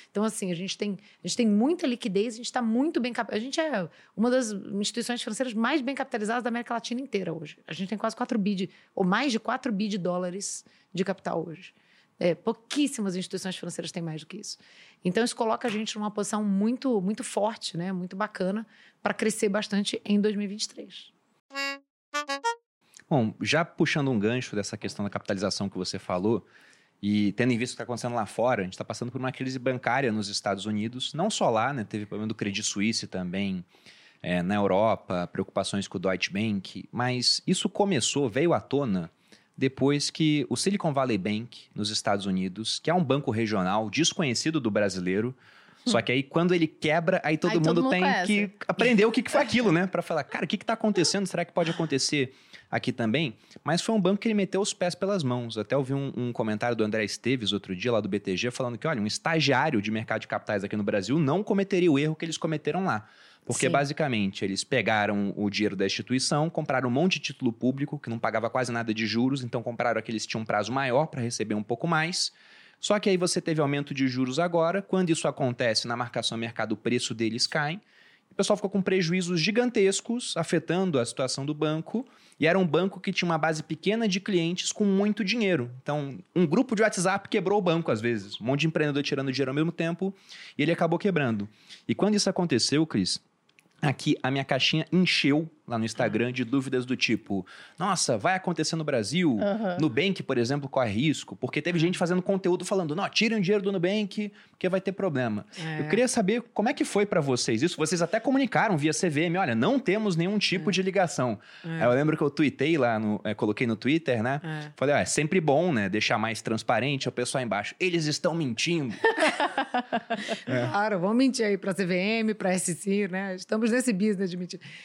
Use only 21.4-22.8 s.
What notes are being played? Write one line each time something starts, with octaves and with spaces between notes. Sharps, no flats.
C#4
D4
C#4
A#4